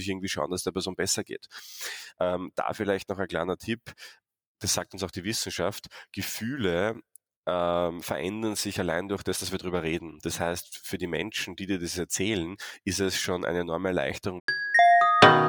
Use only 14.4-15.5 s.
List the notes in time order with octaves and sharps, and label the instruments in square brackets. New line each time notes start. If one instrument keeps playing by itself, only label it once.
[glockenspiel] G#6
[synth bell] F5 A#6
[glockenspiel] D#6
[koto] B2 D#3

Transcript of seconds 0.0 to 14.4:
ich irgendwie schauen, dass der Person besser geht. Ähm, da vielleicht noch ein kleiner Tipp, das sagt uns auch die Wissenschaft, Gefühle ähm, verändern sich allein durch das, dass wir drüber reden. Das heißt, für die Menschen, die dir das erzählen, ist es schon eine enorme Erleichterung,